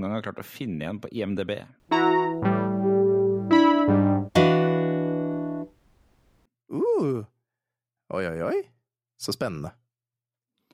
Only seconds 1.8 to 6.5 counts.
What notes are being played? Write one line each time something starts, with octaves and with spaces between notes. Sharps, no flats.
E3 E4 F#4 A#5
A2 G3
G4
D4 E4 B5
G#2 G3
E3 D4 F#4 B4 D#5 F5